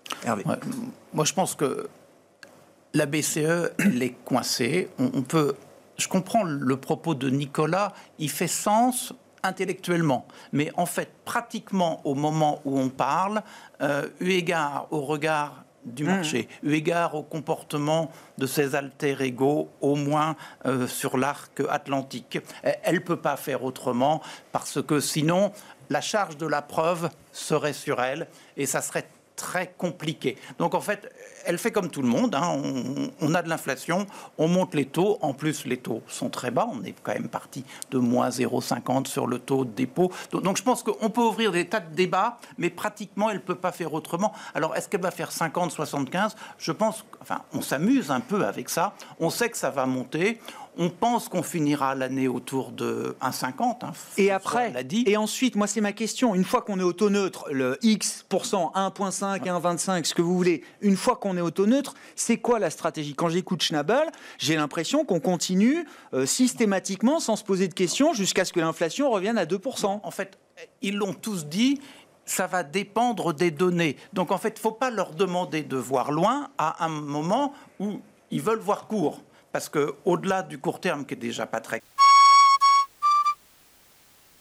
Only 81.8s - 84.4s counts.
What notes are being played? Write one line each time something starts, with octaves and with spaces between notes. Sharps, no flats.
C#6
C#6
D6
D6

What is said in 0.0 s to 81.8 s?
Hervé. Moi, je pense que la BCE, elle est coincée. On, peut. Je comprends le propos de Nicolas. Il fait sens intellectuellement, mais en fait, pratiquement au moment où on parle, euh, eu égard au regard du mmh. marché, eu égard au comportement de ses alter ego, au moins euh, sur l'arc atlantique. Elle ne peut pas faire autrement parce que sinon, la charge de la preuve serait sur elle et ça serait très compliqué. Donc en fait, elle fait comme tout le monde. Hein. On, a de l'inflation, on monte les taux. En plus, les taux sont très bas. On est quand même parti de moins 0,50 sur le taux de dépôt. Donc, je pense qu'on peut ouvrir des tas de débats, mais pratiquement, elle ne peut pas faire autrement. Alors est-ce qu'elle va faire 50, 75 Je pense, enfin, on s'amuse un peu avec ça. On sait que ça va monter. On pense qu'on finira l'année autour de 1,50. Hein, et après, dit. et ensuite, moi c'est ma question, une fois qu'on est au taux neutre, le X%, 1,5, 1,25, ce que vous voulez, une fois qu'on est au taux neutre, c'est quoi la stratégie? Quand j'écoute Schnabel, j'ai l'impression qu'on continue euh, systématiquement sans se poser de questions jusqu'à ce que l'inflation revienne à 2%. En fait, ils l'ont tous dit, ça va dépendre des données. Donc en fait, il ne faut pas leur demander de voir loin à un moment où ils veulent voir court parce qu'au-delà du court terme qui est déjà pas très